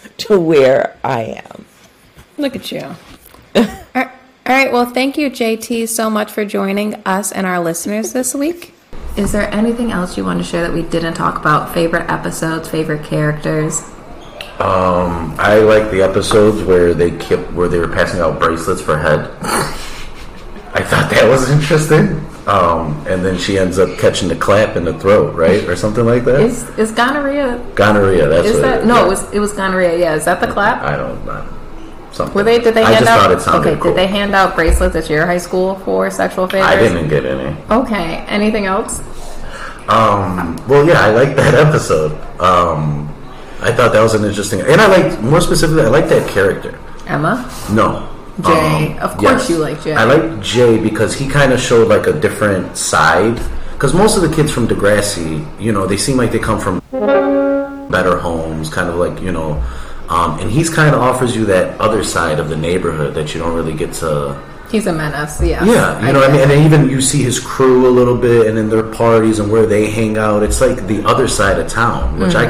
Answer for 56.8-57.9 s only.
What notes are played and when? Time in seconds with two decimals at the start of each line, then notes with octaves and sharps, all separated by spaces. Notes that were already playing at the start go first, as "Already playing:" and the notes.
56.93 C4
57.00 G#3
57.07 C#4
57.14 G4
57.21 C#4